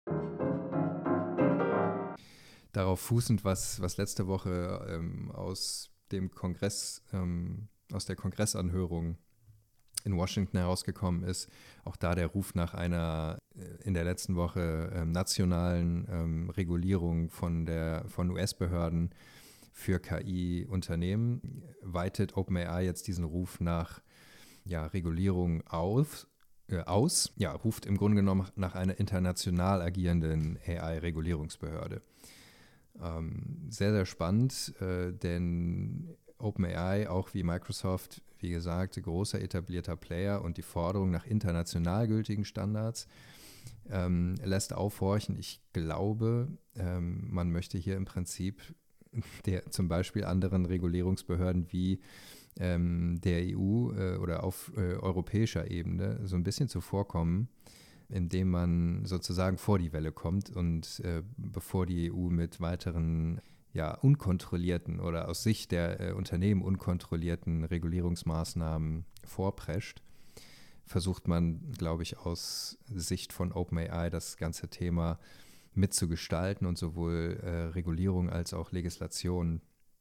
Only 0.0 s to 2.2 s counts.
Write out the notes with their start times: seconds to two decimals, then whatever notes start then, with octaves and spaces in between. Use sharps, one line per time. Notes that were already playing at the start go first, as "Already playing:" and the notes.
0.07 D#2 D#3 G3 F4 G#4
0.39 G1 F2 C#3 G#4 C5
0.72 A#1 G#2 D#3 C#4 F4
1.05 G#1 G#2 F3 C#4 F4
1.38 F2 C#3 G3 G#4 C5
1.59 G4 A#4
1.70 A#1 G#2 G3